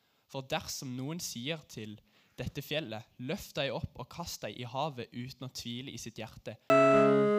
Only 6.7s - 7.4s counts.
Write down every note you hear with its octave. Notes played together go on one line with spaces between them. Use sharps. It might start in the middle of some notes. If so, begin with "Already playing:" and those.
Already playing: C#3 E5
G#3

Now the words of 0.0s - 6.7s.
For dersom noen sier til dette fjellet, løft deg opp og kast deg i havet uten å tvile i sitt hjerte,